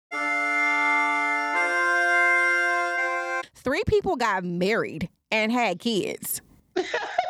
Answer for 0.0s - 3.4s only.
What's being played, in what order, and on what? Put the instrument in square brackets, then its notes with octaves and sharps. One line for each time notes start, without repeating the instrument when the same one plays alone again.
[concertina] D4 A4 F5
F4 C5 F5
F4 C5 G5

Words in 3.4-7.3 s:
Three people got married and had kids.